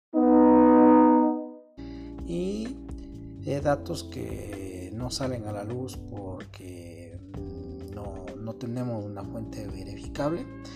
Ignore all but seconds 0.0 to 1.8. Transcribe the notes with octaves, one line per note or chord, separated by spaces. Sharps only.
B3 D#4